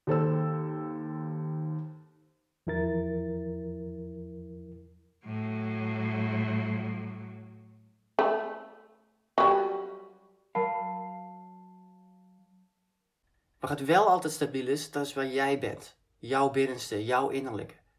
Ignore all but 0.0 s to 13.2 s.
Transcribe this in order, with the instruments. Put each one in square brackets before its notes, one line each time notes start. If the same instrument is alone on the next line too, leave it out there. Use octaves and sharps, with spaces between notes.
[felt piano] D#2 A4 C5 E6
[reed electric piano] E2 F3 E4 A#4 A6
[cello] A2 F#3
[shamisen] A3
F#3 G3
[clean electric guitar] F#3 F5 [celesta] A#4 A5 B5